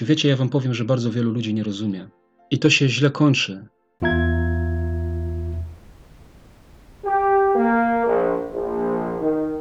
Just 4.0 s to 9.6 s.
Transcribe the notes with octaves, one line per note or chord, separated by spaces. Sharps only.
E2 F4 E5 A#5 G#6
G4
A#3
A#1
A#1
D#3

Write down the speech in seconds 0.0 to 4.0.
Wiecie, ja Wam powiem, że bardzo wielu ludzi nie rozumie. I to się źle kończy.